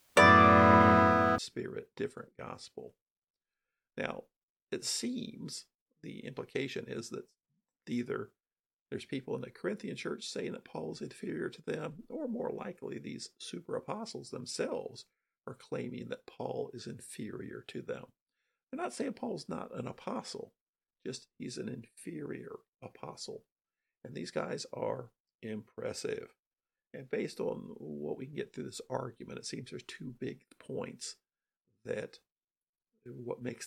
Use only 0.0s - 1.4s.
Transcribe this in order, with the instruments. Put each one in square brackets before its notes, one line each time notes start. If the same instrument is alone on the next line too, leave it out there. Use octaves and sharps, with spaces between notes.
[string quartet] F#2 A2 [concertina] B3 E4 [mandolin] D5